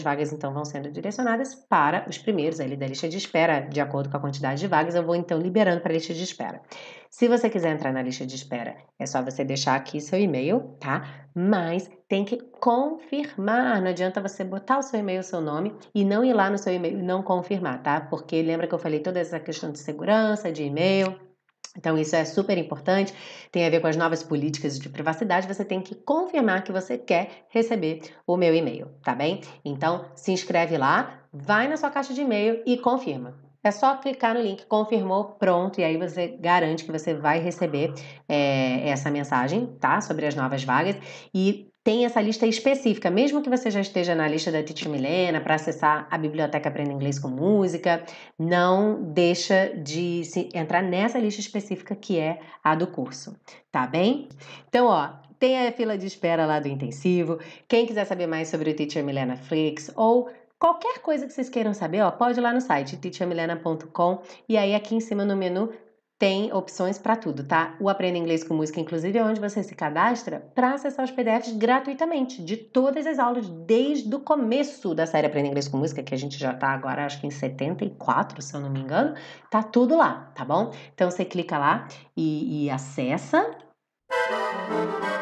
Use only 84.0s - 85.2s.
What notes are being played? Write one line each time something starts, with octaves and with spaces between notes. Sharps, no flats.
B4 C5 E5 A5 B5 C6
A3 G4 D#5 B5
F#3
F3 G#3 A3 D#4 A4
G4
G3 D4 C5 D#5 B5 C#6